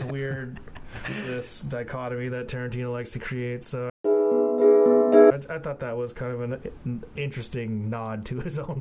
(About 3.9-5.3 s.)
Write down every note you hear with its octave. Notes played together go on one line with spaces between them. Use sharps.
D#4 G#4 B4 E5
B3
D#4 G#4 B4 E5
B3
D#4 G#4 B4 E5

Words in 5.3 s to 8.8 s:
I, I thought that was kind of an, an interesting nod to his own